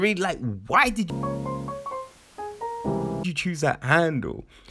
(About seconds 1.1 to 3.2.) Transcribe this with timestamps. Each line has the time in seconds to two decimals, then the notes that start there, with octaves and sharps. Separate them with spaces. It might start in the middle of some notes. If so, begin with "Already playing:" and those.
Already playing: C#2 C#3 F3 A#3
1.23 C#5 C#6
1.45 C5 C6
1.68 C#5 C#6
1.86 C#6
1.91 C5 C6
2.38 G#4 G#5
2.61 A#4 A#5
2.84 C#2 C3 E3 G3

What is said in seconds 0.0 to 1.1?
read like, why did